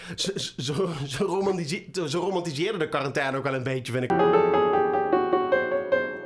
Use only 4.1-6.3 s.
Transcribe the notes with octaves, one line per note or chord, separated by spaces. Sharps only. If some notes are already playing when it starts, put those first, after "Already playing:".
Already playing: F2 C#3 E3 F#4 G4
G#4
A4
G#4
G4
G4
F#4
F#4
C5
C#5
C5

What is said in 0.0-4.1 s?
ze, ze, ze, ze romantise- ze romantiseerden de quarantaine ook wel een beetje, vind ik.